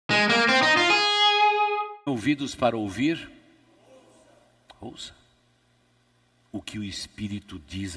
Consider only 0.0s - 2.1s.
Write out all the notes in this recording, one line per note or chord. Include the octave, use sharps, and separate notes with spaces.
G#3
A#3
C4
D#4
F4
G#4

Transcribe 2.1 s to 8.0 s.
ouvidos para ouvir, ouça o que o Espírito diz